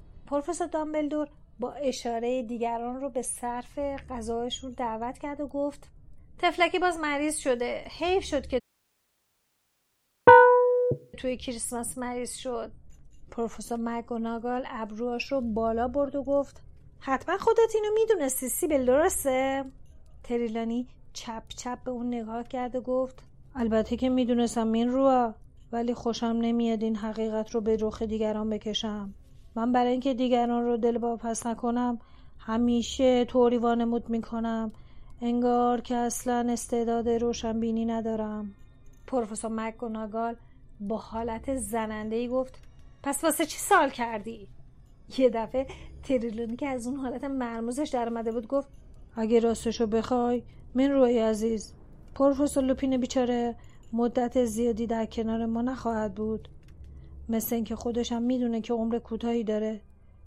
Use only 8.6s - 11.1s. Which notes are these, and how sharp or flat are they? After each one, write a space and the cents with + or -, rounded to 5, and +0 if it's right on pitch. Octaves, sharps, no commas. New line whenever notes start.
B4 +0 A#5 +0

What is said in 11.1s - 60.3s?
توی کریسمس مریض شد پروفسور مگوناگال ابروهاش رو بالا برد و گفت حتما خودت اینو می‌دونستی سیبل درسته؟ تریلانی چپ چپ به اون نگاه کرد و گفت البته که می‌دونستم این رو ولی خوشم نمیاد این حقیقت رو به رخ دیگران بکشم. من برای اینکه دیگران رو دل پس نکنم همیشه طوری وانمود می‌کنم. انگار که اصلا استعداد روشنبینی ندارم. پروفسور مکگوناگال با حالت زننده ای گفت پس واسه چی سال کردی؟ یه دفعه تریلونی که از اون حالت مرموزش در آمده بود گفت اگه راستشو بخوای من روی عزیز پروفسور لوپین بیچاره مدت زیادی در کنار ما نخواهد بود. مثل اینکه خودشم می‌دونه که عمر کوتاهی داره.